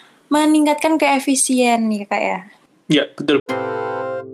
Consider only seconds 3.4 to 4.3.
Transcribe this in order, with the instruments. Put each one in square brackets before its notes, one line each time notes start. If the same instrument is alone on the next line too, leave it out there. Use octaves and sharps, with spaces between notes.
[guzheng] A2 C3 C6 [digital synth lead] C4 [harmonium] A4 B4 [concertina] C5 F5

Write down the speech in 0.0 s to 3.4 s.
meningkatkan keefisien ya kak ya. Ya betul